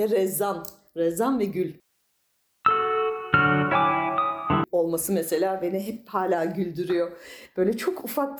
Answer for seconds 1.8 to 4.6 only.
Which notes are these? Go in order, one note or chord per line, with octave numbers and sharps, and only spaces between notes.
F#4 A4 E6
D3 F#3 F#4 F6
E4 C#5 G5 G#5 D6
D#6
D3 E3 G3 E4